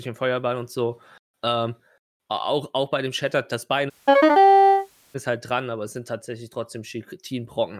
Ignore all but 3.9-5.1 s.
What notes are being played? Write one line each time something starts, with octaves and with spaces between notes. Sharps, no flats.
C#4
C#5
D#4
D4
G4